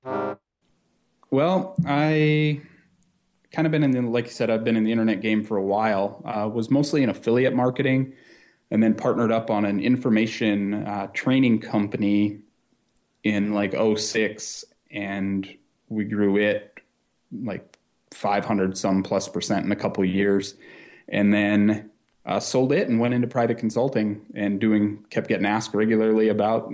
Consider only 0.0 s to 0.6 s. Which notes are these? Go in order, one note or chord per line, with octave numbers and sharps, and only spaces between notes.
G#2 C3 G3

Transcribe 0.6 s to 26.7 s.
Well, I kind of been in the, like you said, I've been in the internet game for a while. Uh, was mostly in affiliate marketing, and then partnered up on an information uh, training company in like 06 and we grew it like 500 some plus percent in a couple years. And then uh, sold it and went into private consulting and doing kept getting asked regularly about